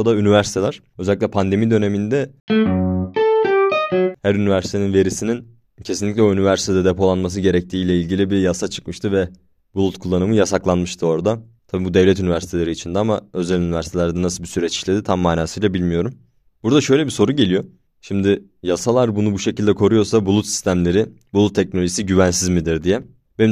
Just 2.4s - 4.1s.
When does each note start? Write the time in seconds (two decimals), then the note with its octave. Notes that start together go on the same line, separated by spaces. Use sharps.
2.50 A3
2.66 F#2
3.16 A4
3.45 G4
3.72 D#5
3.92 F#3